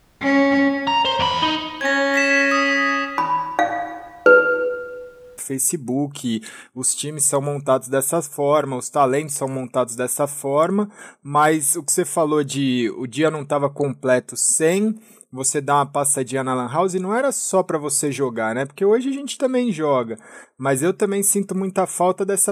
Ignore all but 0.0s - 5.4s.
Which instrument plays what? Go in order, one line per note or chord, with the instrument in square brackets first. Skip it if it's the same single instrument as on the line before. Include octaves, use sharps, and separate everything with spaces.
[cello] C#4
[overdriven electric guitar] A#5
C5
E2 B5
D#4
[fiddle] C#4 [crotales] G#6 A#6
[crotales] A#6 B6 E7
D#6
[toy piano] B5
F5
B4